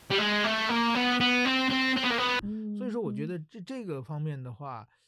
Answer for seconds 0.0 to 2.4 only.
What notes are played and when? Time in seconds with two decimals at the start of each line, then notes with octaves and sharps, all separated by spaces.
0.11 G3
0.19 G#3
0.45 A3
0.69 A#3
0.95 B3
1.20 B3
1.46 C4
1.71 C4
1.97 C4
2.04 B3
2.11 A#3
2.18 B3